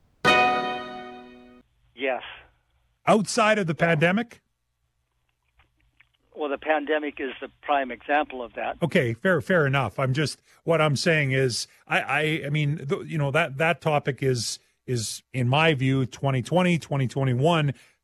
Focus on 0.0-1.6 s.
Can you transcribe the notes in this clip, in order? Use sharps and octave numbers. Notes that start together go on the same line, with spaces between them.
B3 F#4 D#5 F#5